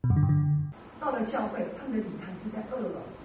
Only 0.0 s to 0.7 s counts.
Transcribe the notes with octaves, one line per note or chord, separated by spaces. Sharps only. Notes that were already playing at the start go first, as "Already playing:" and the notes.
B2
F#2
D3
G2
D3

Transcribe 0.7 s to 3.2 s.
到了教会，他们的礼堂是在二楼，